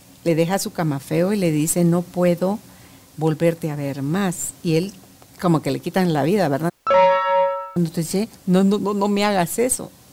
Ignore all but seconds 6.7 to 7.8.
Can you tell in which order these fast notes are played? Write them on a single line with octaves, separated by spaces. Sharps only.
E6 C#5 A#5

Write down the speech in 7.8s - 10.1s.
Entonces no, no, no, no me hagas eso,